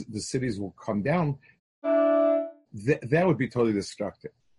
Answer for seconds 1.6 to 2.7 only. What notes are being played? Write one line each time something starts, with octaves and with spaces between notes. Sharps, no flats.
D4 E4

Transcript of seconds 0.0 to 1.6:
the cities will come down.